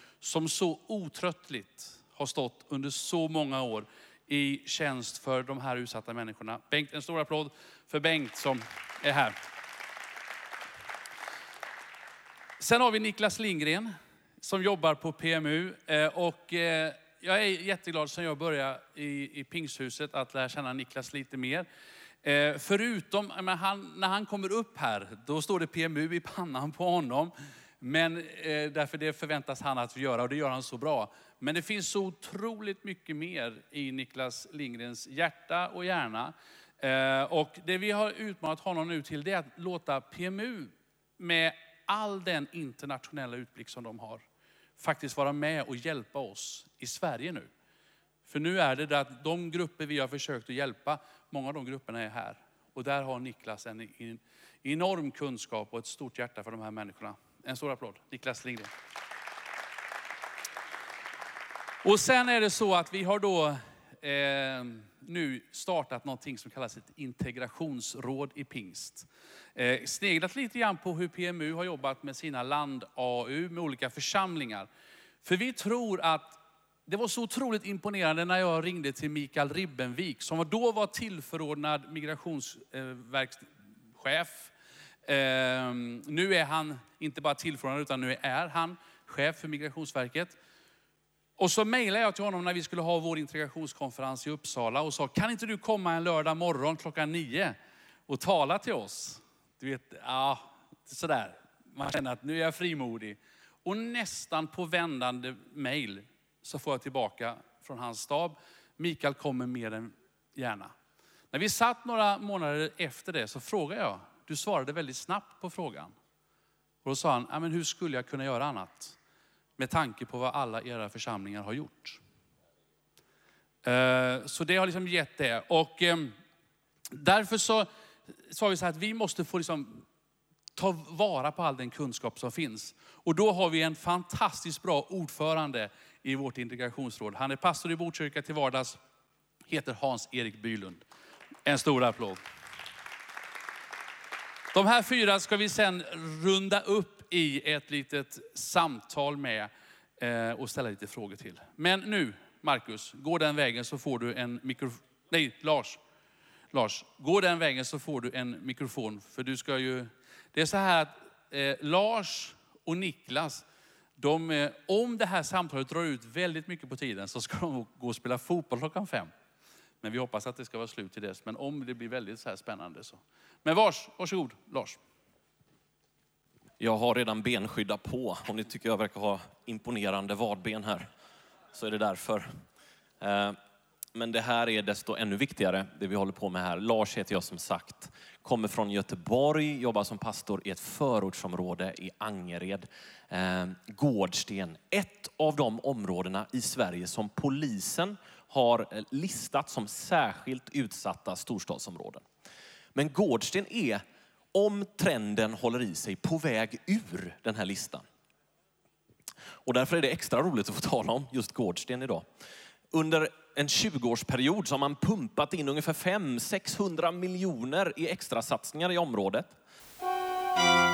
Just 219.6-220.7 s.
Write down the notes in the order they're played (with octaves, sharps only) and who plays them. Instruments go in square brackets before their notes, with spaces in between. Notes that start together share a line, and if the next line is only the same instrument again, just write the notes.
[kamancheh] F#4 G5
[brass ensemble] F2 F3 F5 [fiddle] B5 D6